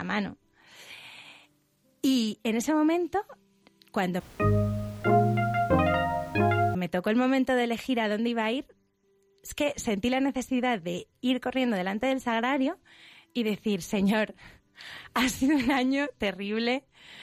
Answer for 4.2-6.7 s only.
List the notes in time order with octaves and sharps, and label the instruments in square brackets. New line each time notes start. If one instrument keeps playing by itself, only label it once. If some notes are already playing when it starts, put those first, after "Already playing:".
[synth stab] G#1 G#2 G#3 D#5
A#2 G#3 F4 F5
F5
F5
F2 D#3 C4 C5
D#5
F5
A#5
G#2 G#3 F4 G#5
F5